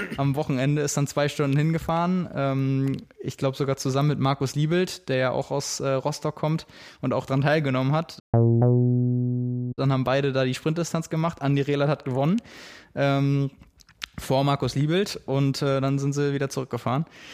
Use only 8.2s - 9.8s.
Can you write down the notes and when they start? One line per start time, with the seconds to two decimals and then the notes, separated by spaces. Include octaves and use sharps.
8.34 A#2
8.62 B2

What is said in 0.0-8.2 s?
Am Wochenende ist dann zwei Stunden hingefahren. Ähm, ich glaube sogar zusammen mit Markus Liebelt, der ja auch aus äh, Rostock kommt und auch daran teilgenommen hat.